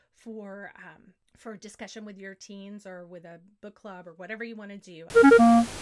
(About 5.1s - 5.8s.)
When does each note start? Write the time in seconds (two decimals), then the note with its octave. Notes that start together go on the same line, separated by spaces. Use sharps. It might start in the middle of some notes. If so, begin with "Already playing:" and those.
5.16 A#4
5.23 C#4
5.31 A#4
5.39 A#3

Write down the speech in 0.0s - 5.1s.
for um, for discussion with your teens or with a book club or whatever you want to do.